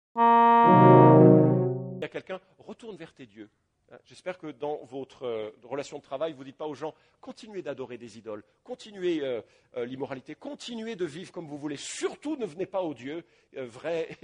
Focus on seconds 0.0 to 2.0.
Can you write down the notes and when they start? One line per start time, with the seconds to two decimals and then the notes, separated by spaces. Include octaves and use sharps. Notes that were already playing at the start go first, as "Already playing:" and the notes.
0.18 A#3
0.66 C3 D#3 F#3